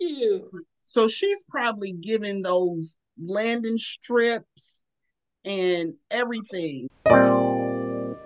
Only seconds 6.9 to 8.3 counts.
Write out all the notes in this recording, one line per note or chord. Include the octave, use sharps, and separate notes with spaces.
D#5
A#2 G3 C4 D5